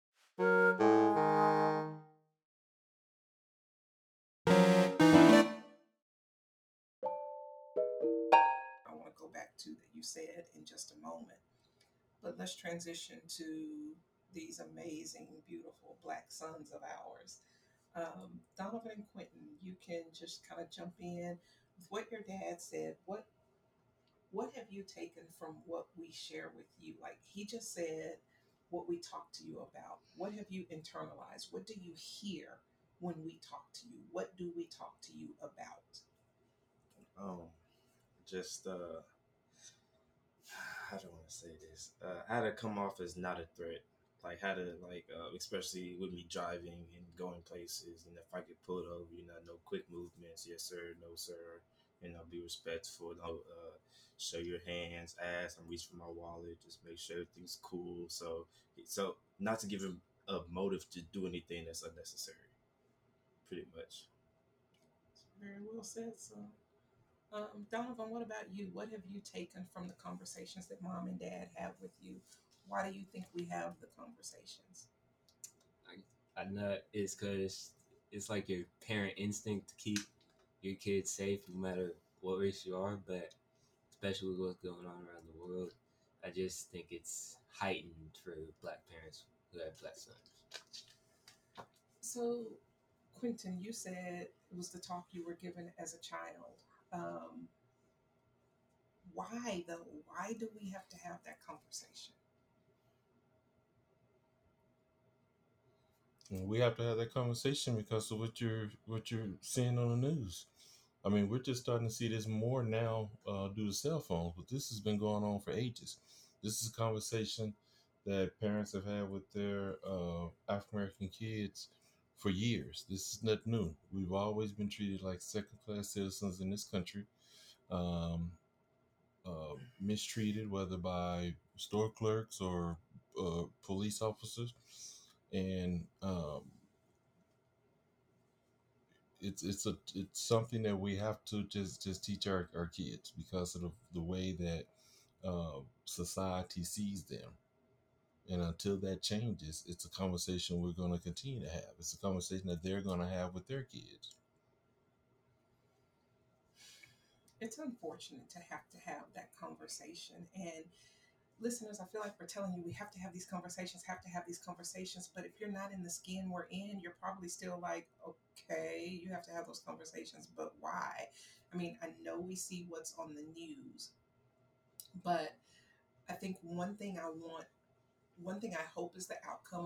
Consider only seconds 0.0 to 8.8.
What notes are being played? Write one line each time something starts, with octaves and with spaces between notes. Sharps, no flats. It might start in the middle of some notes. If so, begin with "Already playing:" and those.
F#3 A#4
A2 G#3
D#3
F3 F#3 C#4 A#4
E3 D#4
B3 D4 E4
A3 D5
C5 D5 A5
G#4 B4 D#5
E4 A#4 D5
C5 G5 A#5 G#6 D#7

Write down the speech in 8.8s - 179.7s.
I want to go back to that you said in just a moment. But let's transition to these amazing, beautiful black sons of ours. Um, Donovan and Quentin, you can just kind of jump in with what your dad said. What what have you taken from what we share with you? Like he just said, what we talk to you about. What have you internalized? What do you hear when we talk to you? What do we talk to you about? Um, just uh, I want to say this? Uh, how to come off as not a threat. Like how to like, uh, especially with me driving and going places, and if I get pulled over, you know, no quick movements. Yes, sir. No, sir. You know, be respectful. Don't uh, show your hands, ass. I'm reaching for my wallet. Just make sure everything's cool. So, so not to give him a motive to do anything that's unnecessary. Pretty much. Very well said, son. Um, Donovan, what about you? What have you taken from the conversations that mom and dad have with you? Why do you think we have the conversations? I know it's because it's like your parent instinct to keep your kids safe no matter what race you are, but especially with what's going on around the world, I just think it's heightened for black parents who have black sons. So, Quentin, you said it was the talk you were given as a child. Um, why though? Why do we have to have that conversation? We have to have that conversation because of what you're what you're seeing on the news. I mean, we're just starting to see this more now uh, due to cell phones, but this has been going on for ages. This is a conversation that parents have had with their uh, African American kids for years. This is not new. We've always been treated like second class citizens in this country, um, uh, mistreated, whether by store clerks or uh, police officers. And um, it's it's a it's something that we have to just just teach our, our kids because of the, the way that uh, society sees them and until that changes it's a conversation we're going to continue to have it's a conversation that they're going to have with their kids It's unfortunate to have to have that conversation. And listeners, I feel like we're telling you we have to have these conversations, have to have these conversations. But if you're not in the skin we're in, you're probably still like, okay, you have to have those conversations, but why? I mean, I know we see what's on the news, but I think one thing I want, one thing I hope is the outcome